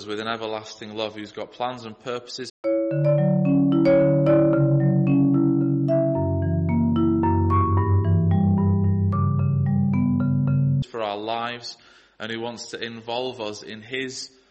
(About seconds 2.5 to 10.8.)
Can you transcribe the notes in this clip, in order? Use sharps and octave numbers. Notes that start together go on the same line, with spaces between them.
E4 C#5
D3
D5
F#3
C#4
E4
C#5
D3
E4 D5
C#3
F#3
C#4
E4
C#3
E4 E5
F#2
E3
A#3
E4
F#2
G2 C#6
G2
E3
G3
G2
G2
C#3 D6
C#3
G3
B3
C#3
C#3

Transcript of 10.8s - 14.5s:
for our lives, and who wants to involve us in His